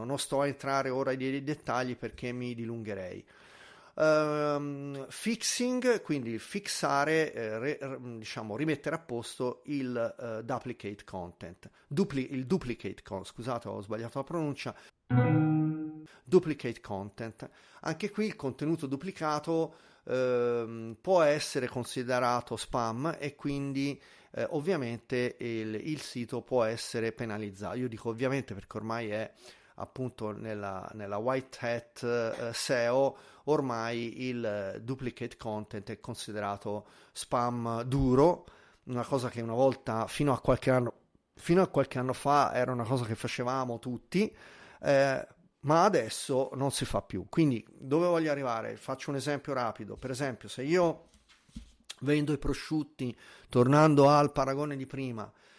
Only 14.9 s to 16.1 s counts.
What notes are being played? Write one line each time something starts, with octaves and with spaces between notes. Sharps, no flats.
B2
B3
D#3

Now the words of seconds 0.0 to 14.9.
Non sto a entrare ora nei dettagli perché mi dilungherei. Um, fixing, quindi fixare, eh, re, diciamo, rimettere a posto il uh, duplicate content, Dupli- il duplicate content, scusate ho sbagliato la pronuncia,